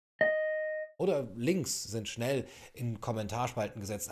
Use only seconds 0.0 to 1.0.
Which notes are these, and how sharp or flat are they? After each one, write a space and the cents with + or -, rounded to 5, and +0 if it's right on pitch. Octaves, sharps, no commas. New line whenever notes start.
D#5 -5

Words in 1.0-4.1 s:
Oder Links sind schnell in Kommentarspalten gesetzt.